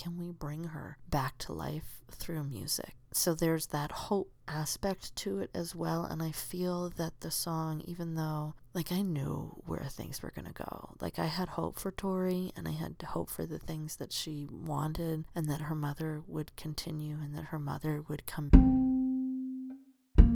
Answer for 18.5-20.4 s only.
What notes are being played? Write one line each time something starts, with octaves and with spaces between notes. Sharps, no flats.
C4
A#3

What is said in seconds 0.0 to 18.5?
Can we bring her back to life through music? So there's that hope aspect to it as well. And I feel that the song, even though like I knew where things were going to go, like I had hope for Tori and I had hope for the things that she wanted and that her mother would continue and that her mother would come